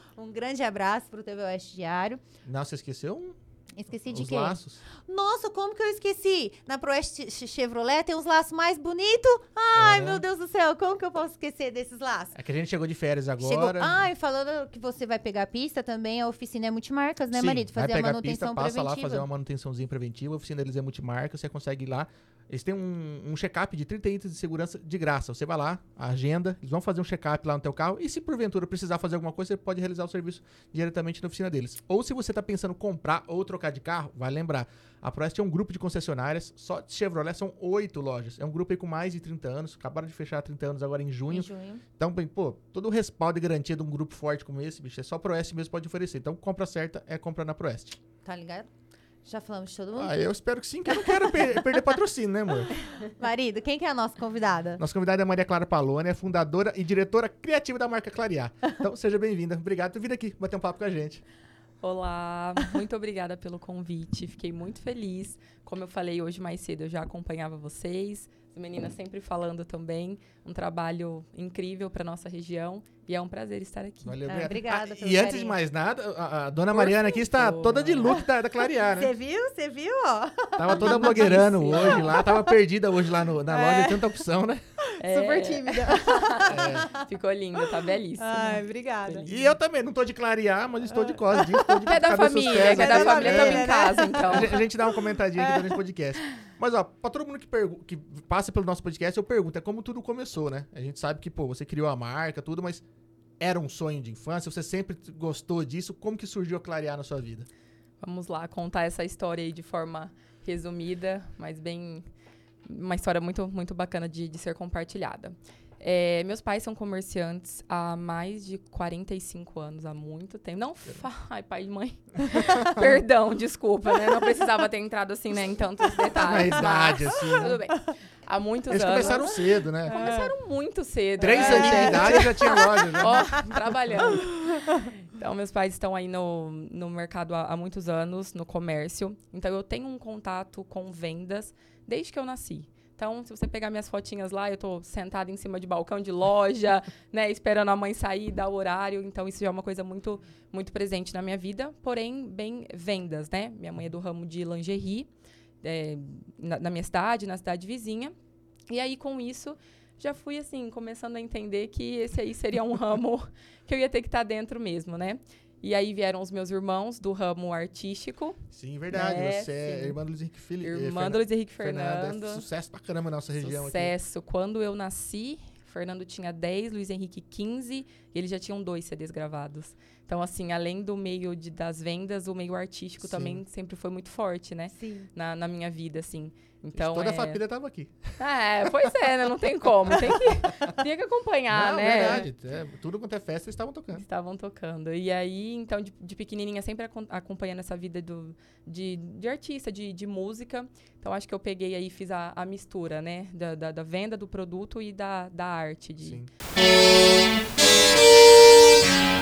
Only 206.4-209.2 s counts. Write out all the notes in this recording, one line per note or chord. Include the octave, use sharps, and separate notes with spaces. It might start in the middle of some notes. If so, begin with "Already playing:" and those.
F#3 A3 A4
G#3 D4 E4 B4
D4 G4 A#4
F#2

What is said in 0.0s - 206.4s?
Um grande abraço pro TV Oeste Diário. Não, você esqueceu um, Esqueci de os quê? laços. Nossa, como que eu esqueci? Na Proeste Chevrolet tem uns laços mais bonitos. Ai, É, meu Deus do céu, como que eu posso esquecer desses laços? É que a gente chegou de férias Chegou. agora. Ah, e falando que você vai pegar a pista também, a oficina é multimarcas, né, Sim, marido? vai Fazer a pegar manutenção pista, passa preventiva. lá fazer uma manutençãozinha preventiva. A oficina deles é multimarca, você consegue ir lá. Eles têm um, um check-up de 30 itens de segurança de graça. Você vai lá, agenda, eles vão fazer um check-up lá no teu carro. E se porventura precisar fazer alguma coisa, você pode realizar o serviço diretamente na oficina deles. Ou se você está pensando em comprar ou trocar de carro, vai lembrar. A Proeste é um grupo de concessionárias, só de Chevrolet são oito lojas. É um grupo aí com mais de 30 anos, acabaram de fechar 30 anos agora em junho. Em junho. Então, bem, pô, todo o respaldo e garantia de um grupo forte como esse, bicho, é só a Proeste mesmo pode oferecer. Então, compra certa é comprar na Proeste. Tá ligado? Já falamos de todo mundo? Ah, eu espero que sim, que eu não quero per- perder patrocínio, né, amor? Marido, quem que é a nossa convidada? Nossa convidada é Maria Clara Palone, é fundadora e diretora criativa da marca Clarear. Então, seja bem-vinda. Obrigado por vir aqui bater um papo com a gente. Olá, muito obrigada pelo convite. Fiquei muito feliz. Como eu falei hoje mais cedo, eu já acompanhava vocês. As meninas sempre falando também. Um trabalho incrível para nossa região. E é um prazer estar aqui. Valeu, Ah, obrigada Ah, pelo e antes de carinho. mais nada, a, a dona Por Mariana aqui está favor. toda de look da, da Clarear, né? Você viu? Você viu, ó? Tava toda blogueirando hoje lá, tava perdida hoje lá no- na É. loja, tanta opção, né? É, Super tímida. Ficou lindo, tá belíssimo. Ai, obrigada. E eu também, não tô de Clarear, mas estou de costas, estou de É da família, é da família, estamos né? em casa, então. A gente, a gente dá uma comentadinha aqui durante o podcast. Mas, ó, pra todo mundo que, que passa pelo nosso podcast, eu pergunto, é como tudo começou, né? A gente sabe que, pô, você criou a marca, tudo, mas era um sonho de infância, você sempre gostou disso, como que surgiu a Clarear na sua vida? Vamos lá contar essa história aí de forma resumida, mas bem. Uma história muito, muito bacana de, de ser compartilhada. É, meus pais são comerciantes há mais de 45 anos, há muito tempo. Não, fa... ai, pai e mãe. Perdão, desculpa, né? Não precisava ter entrado assim, né, em tantos Na detalhes. idade, mas assim, né? Tudo bem. Há muitos Eles anos. começaram cedo, né? Começaram muito cedo. Três né? anos de idade já tinha loja, já. Ó, trabalhando. Então, meus pais estão aí no, no mercado há, há muitos anos, no comércio. Então, eu tenho um contato com vendas desde que eu nasci. Então, se você pegar minhas fotinhas lá, eu tô sentada em cima de balcão de loja, né, esperando a mãe sair, dar o horário. Então, isso já é uma coisa muito, muito presente na minha vida. Porém, bem vendas, né? Minha mãe é do ramo de lingerie, é, na, na minha cidade, na cidade vizinha. E aí, com isso, já fui, assim, começando a entender que esse aí seria um ramo que eu ia ter que estar dentro mesmo, né? E aí vieram os meus irmãos do ramo artístico, Sim, verdade. É, você é irmã do Luiz Henrique Felipe. irmã do Luiz Henrique Fernando. Fernando. É sucesso pra caramba na nossa região aqui. Sucesso. Quando eu nasci, Fernando tinha 10, Luiz Henrique 15, e eles já tinham dois CDs gravados. Então, assim, além do meio de, das vendas, o meio artístico Sim. também sempre foi muito forte, né? Sim. Na, na minha vida, assim. Então, Toda é... a família tava aqui. É, pois é, né? Não tem como. Tem que, tem que acompanhar, Não, né? verdade. É, tudo quanto é festa, eles estavam tocando. Estavam tocando. E aí, então, de, de pequenininha, sempre acom- acompanhando essa vida do, de, de artista, de, de música. Então, acho que eu peguei aí e fiz a, a mistura, né? Da, da, da venda do produto e da, da arte, de, Sim.